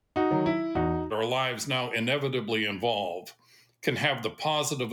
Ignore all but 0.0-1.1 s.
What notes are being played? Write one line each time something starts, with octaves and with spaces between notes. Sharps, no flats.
D#4 F#4
D#3 F#3
E4
E2 D#4 F#4